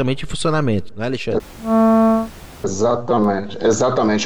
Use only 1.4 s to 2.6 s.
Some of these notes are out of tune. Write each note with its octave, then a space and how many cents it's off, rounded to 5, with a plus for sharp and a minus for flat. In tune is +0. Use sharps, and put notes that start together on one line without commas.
A3 +30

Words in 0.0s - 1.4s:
realmente em funcionamento, não é, Alexandre?